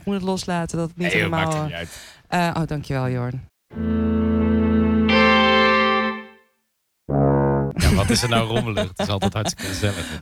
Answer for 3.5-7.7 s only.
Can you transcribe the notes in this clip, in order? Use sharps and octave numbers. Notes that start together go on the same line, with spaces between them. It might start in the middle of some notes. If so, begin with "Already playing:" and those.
E2 A3
G4 A4 C5
C#2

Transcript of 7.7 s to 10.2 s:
Ja, wat is er nou rommelig? Het is altijd hartstikke gezellig.